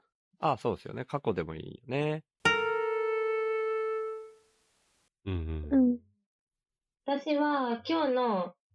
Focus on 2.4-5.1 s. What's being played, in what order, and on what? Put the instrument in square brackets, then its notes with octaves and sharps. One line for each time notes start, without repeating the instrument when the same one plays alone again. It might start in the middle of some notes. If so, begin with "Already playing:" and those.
[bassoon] A4 [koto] A#4